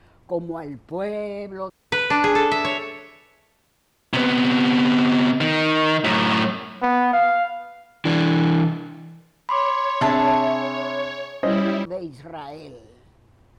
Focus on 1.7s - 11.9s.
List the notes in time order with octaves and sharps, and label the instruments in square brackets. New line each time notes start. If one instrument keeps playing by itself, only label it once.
[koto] B4
D4
G#4
A4
E5
C#5
[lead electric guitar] C3 B3
D#3
F#2 A2
[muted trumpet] B3
F5
[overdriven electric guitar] E3 D4
[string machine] C#5 [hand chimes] B5 C6 D6
[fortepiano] C3 D4 [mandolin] G#4 E5 A5
[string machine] G3 E4 [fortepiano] C#4 C5 D#5